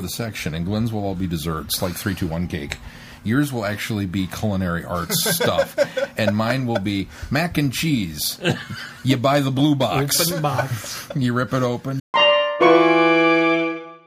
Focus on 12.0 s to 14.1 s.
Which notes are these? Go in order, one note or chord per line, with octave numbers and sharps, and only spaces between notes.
D5 A#5 C6
E3 F4 B4 G#5 C#6 D6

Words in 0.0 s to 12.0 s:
a section, and Glenn's will all be desserts, like three, two, one cake. Yours will actually be culinary arts stuff, and mine will be mac and cheese. You buy the blue box, Open box. you rip it open,